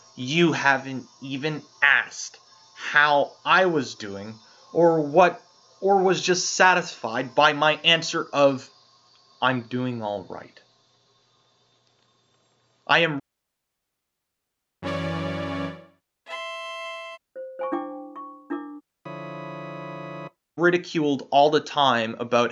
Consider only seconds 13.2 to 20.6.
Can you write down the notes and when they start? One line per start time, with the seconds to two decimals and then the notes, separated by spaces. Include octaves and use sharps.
14.82 F#2 E3 C#4 C#5 D5
16.26 E5 C6
17.36 C5
17.59 C5 G#5 C#6
17.72 D4 E4 G5 D6
18.16 C#6
18.50 D4 E4 A#4 D6
19.05 D3 F3 E4 C#5 B5 D#6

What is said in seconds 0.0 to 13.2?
you haven't even asked how I was doing or what or was just satisfied by my answer of, I'm doing all right. I am